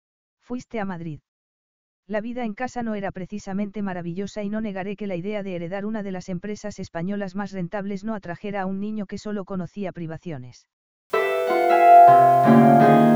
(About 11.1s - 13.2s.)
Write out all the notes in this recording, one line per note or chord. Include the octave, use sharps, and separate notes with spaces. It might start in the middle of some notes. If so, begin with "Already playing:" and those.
G4 A4 B4 E5
F4 F#5
E5 F5 G#5
C3
A2 D3 A#3 C#4 F4 G4
D#3 D#4 G#4 C5